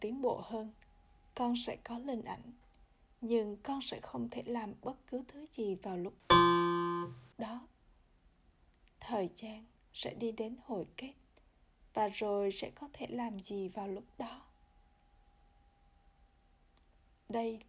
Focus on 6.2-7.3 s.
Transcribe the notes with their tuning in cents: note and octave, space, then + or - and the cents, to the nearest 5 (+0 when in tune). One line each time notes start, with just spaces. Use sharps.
F3 -20 D6 -40